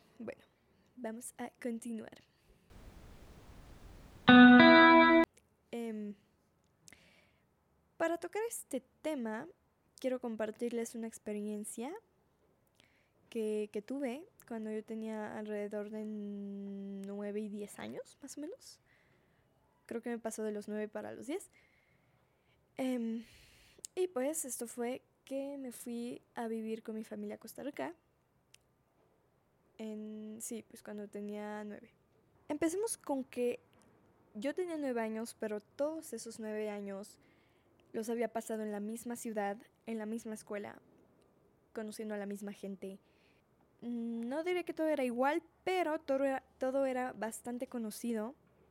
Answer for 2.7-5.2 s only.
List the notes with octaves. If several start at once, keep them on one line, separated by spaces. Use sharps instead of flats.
B3
E4